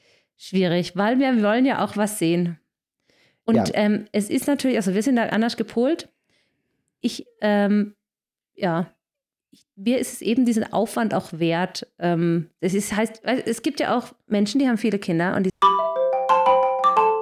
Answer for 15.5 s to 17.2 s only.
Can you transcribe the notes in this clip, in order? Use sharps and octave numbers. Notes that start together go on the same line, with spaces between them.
G4 B5 D6
E5
C5
G5
C5 A5 C6
C5 G5 B5
G5
G5 D6
A4 A5 C6